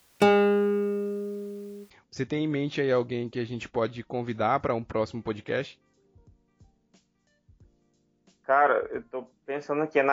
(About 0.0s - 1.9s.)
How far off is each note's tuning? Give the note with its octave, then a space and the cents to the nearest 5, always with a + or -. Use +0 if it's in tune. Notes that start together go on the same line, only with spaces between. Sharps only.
G#3 -35